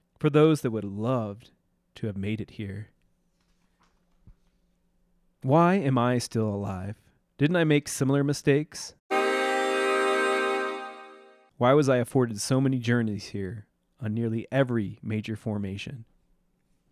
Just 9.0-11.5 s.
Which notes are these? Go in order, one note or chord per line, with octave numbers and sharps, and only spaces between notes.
A#3 C4 D#4 G4